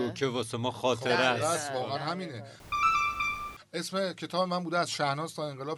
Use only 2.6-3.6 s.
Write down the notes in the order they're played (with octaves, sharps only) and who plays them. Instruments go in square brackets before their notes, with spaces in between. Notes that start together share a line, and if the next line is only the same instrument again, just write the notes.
[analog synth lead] D6
E6
D6
D6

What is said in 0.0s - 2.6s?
جوکه واسه ما خاطره خاطره است. است واقعا همینه.